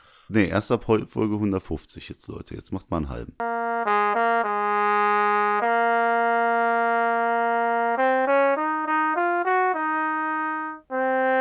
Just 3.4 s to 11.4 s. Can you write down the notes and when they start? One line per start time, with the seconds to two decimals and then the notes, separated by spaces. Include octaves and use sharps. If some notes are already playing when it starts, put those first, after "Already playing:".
Already playing: A#3
3.86 G#3
4.15 A#3
4.44 G#3
5.62 A#3
7.98 C4
8.27 C#4
8.57 D#4
8.87 D#4
9.16 F4
9.45 F#4
9.74 D#4
10.92 C4